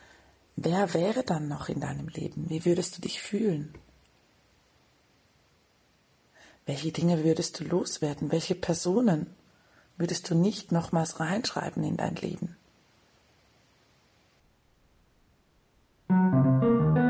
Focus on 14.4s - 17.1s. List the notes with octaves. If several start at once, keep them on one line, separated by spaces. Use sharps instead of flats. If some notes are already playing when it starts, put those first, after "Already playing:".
F#3
C3
C3
A#3
D#2
B3